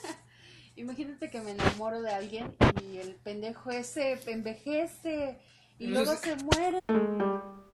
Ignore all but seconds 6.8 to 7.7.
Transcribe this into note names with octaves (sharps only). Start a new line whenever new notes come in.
A3
G#3
G3